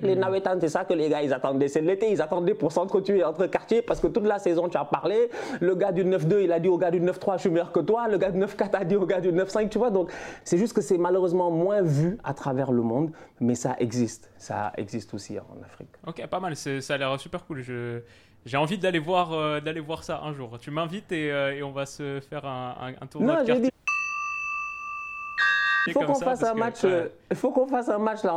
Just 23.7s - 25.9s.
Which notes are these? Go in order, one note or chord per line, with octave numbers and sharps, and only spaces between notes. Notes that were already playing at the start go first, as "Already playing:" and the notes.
D6 E7
D6 G6 G#6 A#6